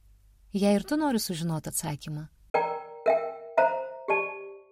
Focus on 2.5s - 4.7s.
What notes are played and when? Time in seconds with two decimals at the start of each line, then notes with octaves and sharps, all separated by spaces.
2.54 A#4 D5 G5 A#5
3.06 A#4 E5 G5
3.58 C5 E5 A#5
4.08 G4 D5 A5